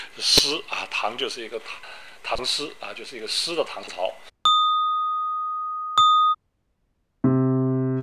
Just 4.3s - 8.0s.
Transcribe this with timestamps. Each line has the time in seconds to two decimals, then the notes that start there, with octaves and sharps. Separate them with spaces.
4.45 D#6
5.98 D#6
7.24 C3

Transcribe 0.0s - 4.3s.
诗啊，唐就是一个唐唐诗啊，就是一个诗的唐朝，